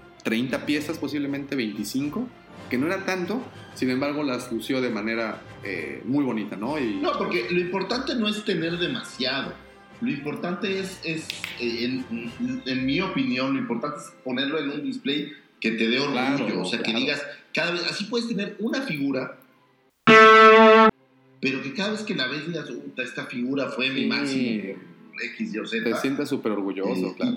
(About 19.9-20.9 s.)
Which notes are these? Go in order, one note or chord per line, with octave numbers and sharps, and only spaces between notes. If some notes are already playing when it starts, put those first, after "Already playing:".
A3